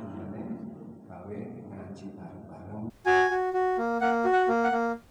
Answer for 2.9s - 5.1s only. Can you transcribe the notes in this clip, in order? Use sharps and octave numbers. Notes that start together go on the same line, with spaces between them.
F#4 G#5
F#4
F#4
A#3
A#3 F#5
F#4
F#5
A#3
F#5
A#3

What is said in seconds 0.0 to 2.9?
di mana gawe ngaji bareng-bareng.